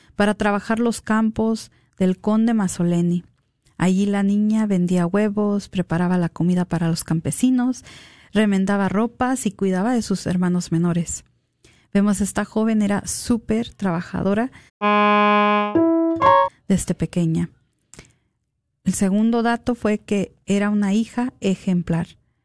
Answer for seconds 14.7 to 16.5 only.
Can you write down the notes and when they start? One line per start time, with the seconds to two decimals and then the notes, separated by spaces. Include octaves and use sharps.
14.83 G#3
15.75 E4
16.22 C#5 A#5 C6